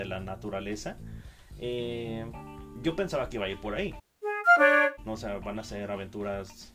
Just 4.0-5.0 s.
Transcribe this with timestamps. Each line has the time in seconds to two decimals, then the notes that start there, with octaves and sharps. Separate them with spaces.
4.22 G#4
4.45 F5 F6
4.58 D4 C#5